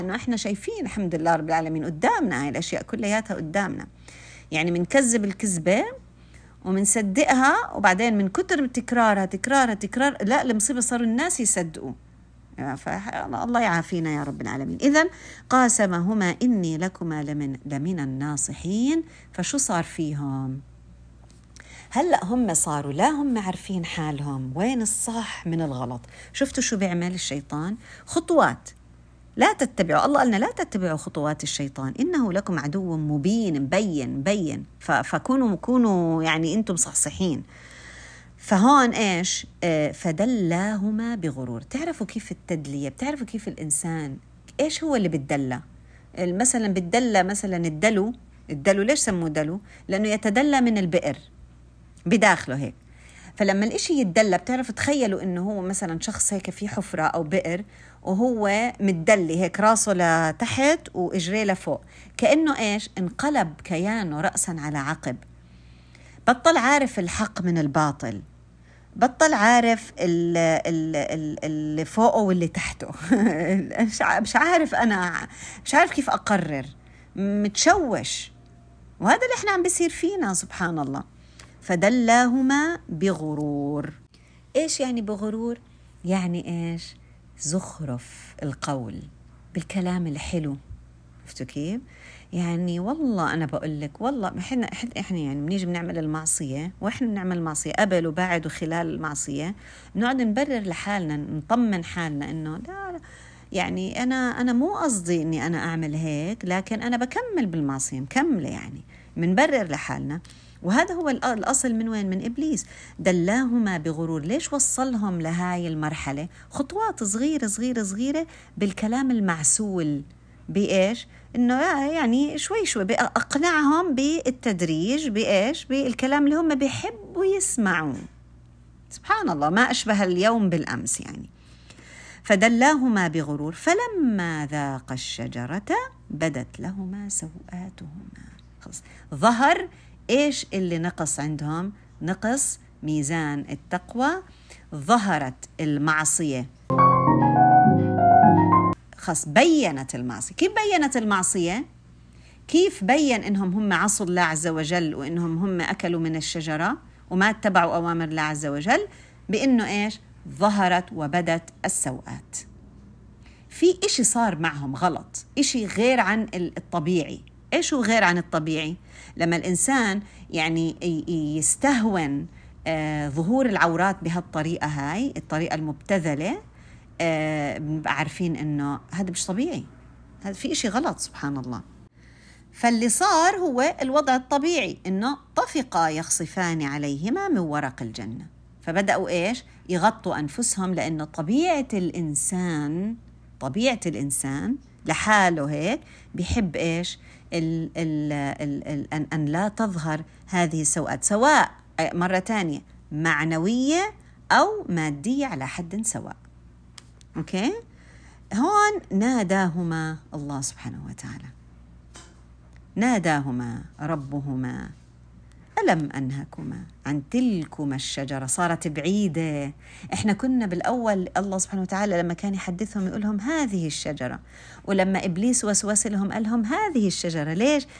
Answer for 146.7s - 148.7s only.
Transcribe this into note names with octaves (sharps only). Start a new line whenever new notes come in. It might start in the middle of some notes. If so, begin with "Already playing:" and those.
Already playing: C3 F3 C4 C6
C#6
C6
C3 D#3 A#3 C#4 A#5
G#5
F#5
F#5
G#2 F#3 C4
F5
F#5
G#2 F3 C4 D#4 G#5
A#5
C6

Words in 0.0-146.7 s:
إنه إحنا شايفين الحمد لله رب العالمين قدامنا. هاي الأشياء كلياتها قدامنا. يعني بنكذب الكذبة ومنصدقها وبعدين من كتر تكرارها تكرارها تكرار لا المصيبة صاروا الناس يصدقوا. الله يعافينا يا رب العالمين. إذا قاسمهما إني لكما لمن, لمن الناصحين. فشو صار فيهم؟ هلأ هم صاروا لا هم عارفين حالهم. وين الصح من الغلط؟ شفتوا شو بيعمل الشيطان؟ خطوات. لا تتبعوا الله قالنا لا تتبعوا خطوات الشيطان إنه لكم عدو مبين مبين مبين فكونوا كونوا يعني أنتم صحصحين فهون إيش؟ آه، فدلاهما بغرور، تعرفوا كيف التدلية، بتعرفوا كيف الإنسان إيش هو اللي بتدلى؟ مثلا بتدلى مثلا الدلو، الدلو ليش سموه دلو؟ لأنه يتدلى من البئر بداخله هيك فلما الإشي يتدلى بتعرف تخيلوا إنه هو مثلا شخص هيك في حفرة أو بئر وهو متدلي هيك راسه لتحت وإجريه لفوق. كأنه إيش؟ انقلب كيانه رأسا على عقب. بطل عارف الحق من الباطل. بطل عارف اللي فوقه واللي تحته. مش عارف أنا مش عارف كيف أقرر. متشوش. وهذا اللي إحنا عم بيصير فينا سبحان الله. فدلاهما بغرور. إيش يعني بغرور؟ يعني إيش؟ زخرف القول بالكلام الحلو. عرفتوا كيف؟ يعني والله أنا بقول لك والله إحنا إحنا يعني بنيجي بنعمل المعصية وإحنا بنعمل المعصية قبل وبعد وخلال المعصية بنقعد نبرر لحالنا نطمن حالنا إنه لا, لا. يعني أنا أنا مو قصدي إني أنا أعمل هيك لكن أنا بكمل بالمعصية مكملة يعني بنبرر لحالنا. وهذا هو الأصل من وين؟ من إبليس. دلاهما بغرور. ليش وصلهم لهاي المرحلة؟ خطوات صغيرة صغيرة صغيرة بالكلام المعسول بإيش؟ إنه يعني شوي شوي أقنعهم بالتدريج بإيش؟ بالكلام اللي هم بيحبوا يسمعوه سبحان الله ما أشبه اليوم بالأمس يعني. فدلاهما بغرور. فلما ذاق الشجرة بدت لهما سوآتهما خلص ظهر إيش اللي نقص عندهم؟ نقص ميزان التقوى ظهرت المعصية.